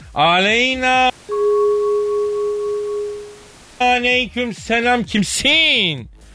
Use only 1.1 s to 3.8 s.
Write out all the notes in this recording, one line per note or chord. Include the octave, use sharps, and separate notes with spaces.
G#4 C#6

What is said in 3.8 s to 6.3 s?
aleyküm selam kimsin?